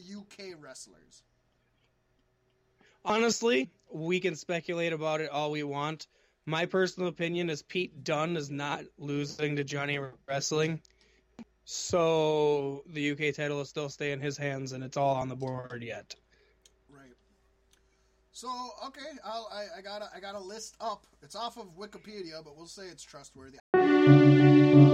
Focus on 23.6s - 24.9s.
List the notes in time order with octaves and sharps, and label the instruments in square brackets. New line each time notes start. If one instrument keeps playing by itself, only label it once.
[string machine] D4 [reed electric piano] F#4
[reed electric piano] C#3
F#4
C#3